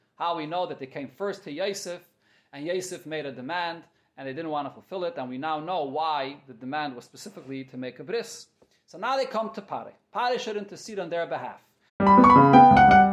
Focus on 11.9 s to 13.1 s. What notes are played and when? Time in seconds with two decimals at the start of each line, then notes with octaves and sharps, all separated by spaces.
12.00 G3
12.07 B5
12.18 B3
12.24 C#6
12.30 B5
12.35 C#3
12.53 B3 G5
12.71 C#2
12.77 F#5
12.88 G3 F#5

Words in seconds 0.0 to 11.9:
How we know that they came first to Yosef, and Yosef made a demand, and they didn't want to fulfill it, and we now know why the demand was specifically to make a bris. So now they come to Pare. Pare should intercede on their behalf.